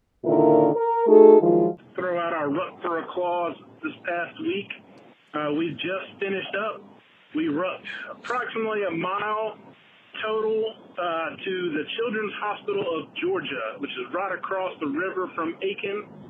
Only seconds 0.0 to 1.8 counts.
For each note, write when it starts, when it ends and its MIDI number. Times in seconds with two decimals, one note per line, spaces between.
0.24 0.69 46
0.24 0.69 50
0.24 0.69 51
0.24 0.69 64
0.24 0.69 65
0.24 0.69 70
0.75 1.03 70
1.07 1.40 57
1.07 1.40 63
1.07 1.40 66
1.07 1.40 68
1.07 1.40 69
1.40 1.67 51
1.40 1.67 53
1.40 1.67 54
1.40 1.67 56
1.40 1.67 64
1.40 1.67 65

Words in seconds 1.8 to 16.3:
throw out our Ruck for a Claus this past week. Uh, we just finished up we rucked approximately a mile total uh, to the Children's Hospital of Georgia, which is right across the river from Aiken.